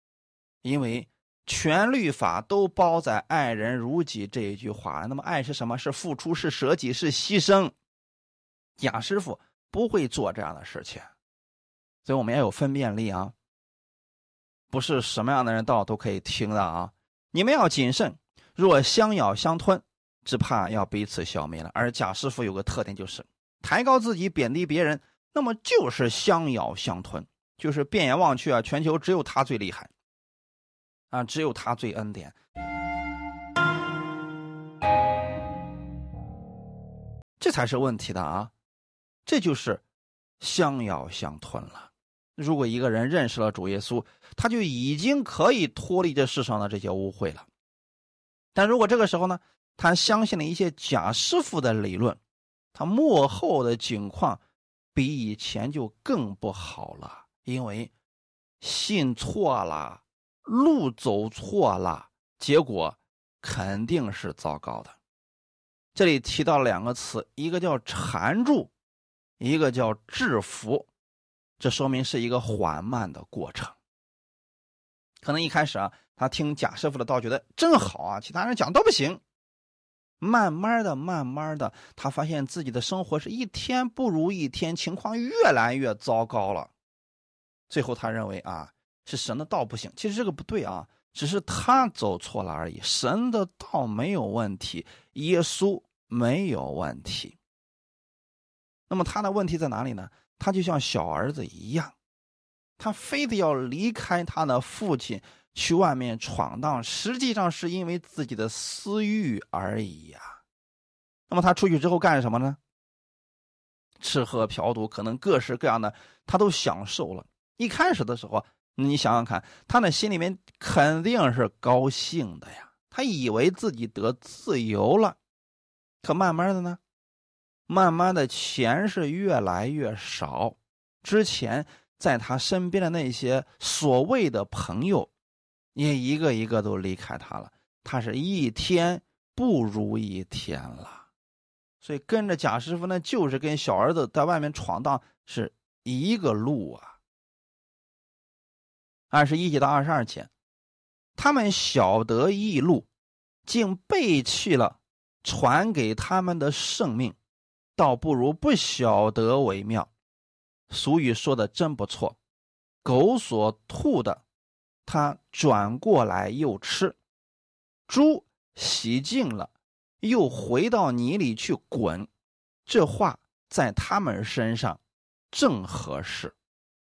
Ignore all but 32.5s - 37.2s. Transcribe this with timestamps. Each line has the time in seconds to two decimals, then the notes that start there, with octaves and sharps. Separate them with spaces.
32.56 C2 E3 F3 D4 F5
33.56 D#3 F4
34.82 F2 B2 C4 C5 D#5 G#5
35.37 C2 F3 D4
36.13 D1